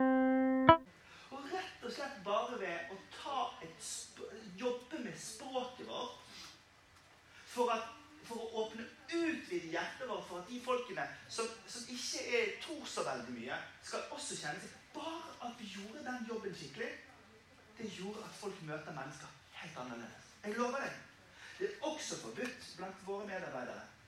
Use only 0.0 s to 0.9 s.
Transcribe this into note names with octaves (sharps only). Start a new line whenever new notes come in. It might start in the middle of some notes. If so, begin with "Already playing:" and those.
Already playing: C4
E4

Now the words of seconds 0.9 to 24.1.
Og rett og slett bare ved å et jobbe med språket vårt for, at, for å åpne utvide hjertet vårt for at de folkene som, som ikke er, tror så veldig mye, skal også kjenne seg Bare at vi gjorde den jobben skikkelig, det gjorde at folk møter mennesker helt annerledes. Jeg lover deg. Det er også forbudt blant våre medarbeidere